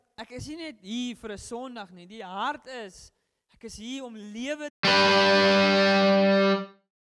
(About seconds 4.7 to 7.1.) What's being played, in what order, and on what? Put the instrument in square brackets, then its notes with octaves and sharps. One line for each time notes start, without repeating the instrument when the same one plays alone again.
[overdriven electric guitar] G3 B4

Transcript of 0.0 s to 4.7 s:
ek is nie net hier vir 'n Sondag nie. Die hart is ek is hier om lewe